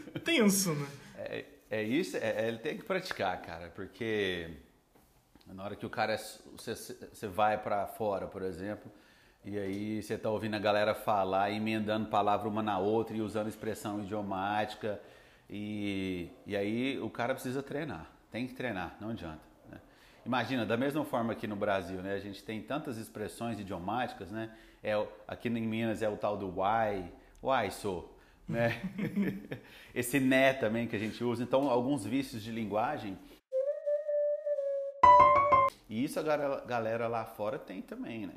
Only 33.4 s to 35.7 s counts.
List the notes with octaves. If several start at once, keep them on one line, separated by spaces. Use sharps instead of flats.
C5
C#5
D5
D#5
D5
D#5
D5
D#5
D5
C#5
D5 B5
C6
C#6
D5
C#5 C6